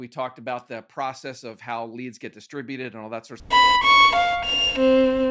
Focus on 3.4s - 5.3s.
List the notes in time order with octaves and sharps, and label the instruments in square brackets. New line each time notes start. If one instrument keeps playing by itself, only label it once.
[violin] B5
C#6
F5
F7
C4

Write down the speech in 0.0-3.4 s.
We talked about the process of how leads get distributed and all that sort of